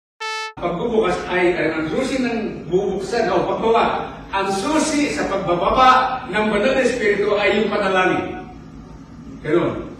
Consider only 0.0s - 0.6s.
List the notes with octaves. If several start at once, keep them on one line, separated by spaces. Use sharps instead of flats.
A4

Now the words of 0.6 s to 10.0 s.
pagbubukas ay, ay ang susi ng bubuksan o pagbawa. Ang susi sa pagbababa ng banal na Espiritu ay yung panalangin. Ganun.